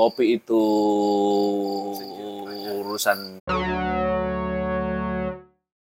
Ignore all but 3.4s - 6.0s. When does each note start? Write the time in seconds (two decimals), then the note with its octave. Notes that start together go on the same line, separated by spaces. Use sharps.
3.47 D2 F#3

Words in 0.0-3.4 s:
ngopi itu urusan